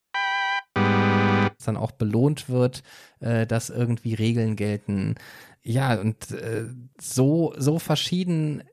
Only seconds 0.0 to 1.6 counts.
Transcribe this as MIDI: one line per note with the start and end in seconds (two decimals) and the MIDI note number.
0.14 0.59 79
0.14 0.59 83
0.76 1.47 44
0.76 1.47 55
0.76 1.47 59